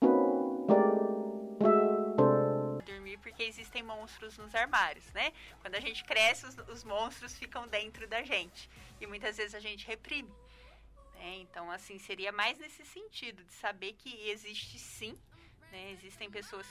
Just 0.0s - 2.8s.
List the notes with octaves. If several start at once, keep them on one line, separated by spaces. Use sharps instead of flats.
A#3 C4 C#4 D#4 F#4 B4
G#3 A3 G4 A#4 D5
G#3 A3 F#4 E5
C3 G#3 D4 A4 C5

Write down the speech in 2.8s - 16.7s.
dormir, porque existem monstros nos armários, né? Quando a gente cresce, os, os, monstros ficam dentro da gente e muitas vezes a gente reprime. Né? Então, assim, seria mais nesse sentido de saber que existe sim, né? Existem pessoas